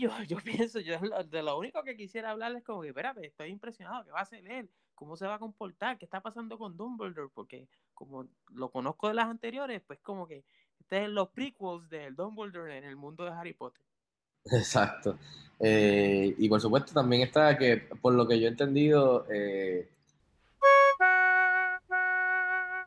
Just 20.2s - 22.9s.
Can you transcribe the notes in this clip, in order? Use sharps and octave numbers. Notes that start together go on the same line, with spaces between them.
C#5 C#6
F#4
F#4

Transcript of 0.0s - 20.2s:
yo, yo pienso, yo lo- de lo único que quisiera hablarles es como que, espérate, estoy impresionado, ¿qué va a hacer él? ¿Cómo se va a comportar? ¿Qué está pasando con Dumbledore? Porque como lo conozco de las anteriores, pues como que este es los prequels del Dumbledore en el mundo de Harry Potter. Exacto. Eh, y por supuesto también está que, por lo que yo he entendido, eh,